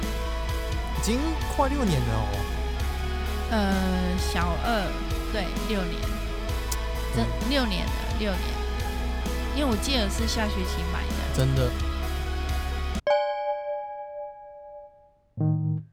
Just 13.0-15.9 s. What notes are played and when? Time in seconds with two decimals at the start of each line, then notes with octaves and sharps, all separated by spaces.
13.07 D5 G#5
15.37 A2 D#3